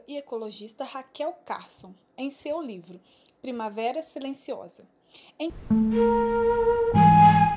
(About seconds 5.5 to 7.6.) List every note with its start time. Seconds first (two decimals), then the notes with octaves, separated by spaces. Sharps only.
5.70 A3
5.92 A#4
6.94 G#2 E3 G3 G#5